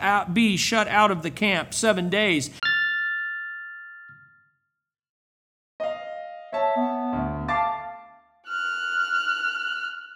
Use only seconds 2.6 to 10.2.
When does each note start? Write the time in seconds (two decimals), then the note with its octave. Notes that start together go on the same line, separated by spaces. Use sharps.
2.63 F6 A6
5.80 D#5 F5
6.52 C#5 E5 A5
6.76 B3
7.12 D2
7.48 F5 A5 D6 A6
8.48 F6 F#6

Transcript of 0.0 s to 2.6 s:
out, be shut out of the camp seven days,